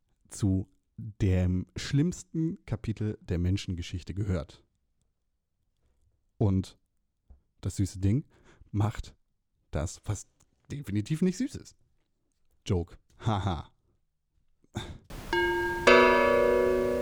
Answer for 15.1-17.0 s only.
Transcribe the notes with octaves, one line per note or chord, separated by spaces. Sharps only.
F4
B3 F#4 A#4 B4 C#5 D5